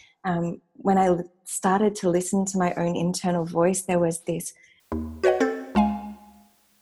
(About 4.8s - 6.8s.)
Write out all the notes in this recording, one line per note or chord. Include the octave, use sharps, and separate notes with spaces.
D#2
F#4 B4 C#5 D#5 F#5
C4 A4 C5 G6 A6
C#2 G#3 F5 G#5